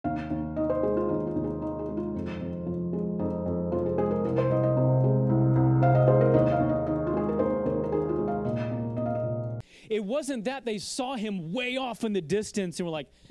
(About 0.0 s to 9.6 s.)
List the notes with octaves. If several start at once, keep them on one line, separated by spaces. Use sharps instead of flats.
D#2 F5
D#2
D#3 D#5
C5
G#3 G#4
F4
D#2 D#4
F4
D#2
G#4
D#3 D#4
G#4
G#3
F4
F2
F2
F3
G#3
F2 D#4
F2
F3 F4
G#4
G#3 G#4
A#4
C2 A#4
C5
C2 D#5
D#5
C3
G#3
C2
C2
C3 F5
D#5
G#3 C5
A#4
D#2 D#5
F5
D#2
D#5
D#3 D#5
F4
G#3 G#4
A#4
D#2 C5
D#2 A#4
A#4
D#3 G#4
F4
G#3
F5
A#2 D#5
A#3
A#3 D#5
F5
D#5
A#2